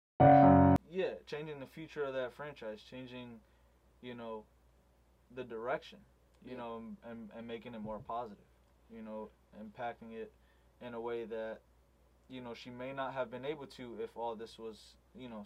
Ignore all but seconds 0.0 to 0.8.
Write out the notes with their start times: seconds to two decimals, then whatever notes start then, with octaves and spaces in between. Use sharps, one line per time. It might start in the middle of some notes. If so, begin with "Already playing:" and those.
0.20 C#3 D5 F#5
0.42 F#2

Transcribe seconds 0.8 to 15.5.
yeah, changing the future of that franchise, changing, you know, the direction, you Yeah. know, and, and, and making it more positive, you know, impacting it in a way that, you know, she may not have been able to if all this was, you know,